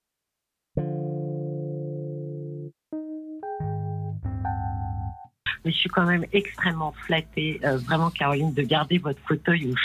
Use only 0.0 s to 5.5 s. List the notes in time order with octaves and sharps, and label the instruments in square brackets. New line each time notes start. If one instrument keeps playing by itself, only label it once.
[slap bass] D3 F3
[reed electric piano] D#4
G#4 G5
[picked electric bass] G#2 D#3
D1 G2 C4
[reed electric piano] F#5 G5 A5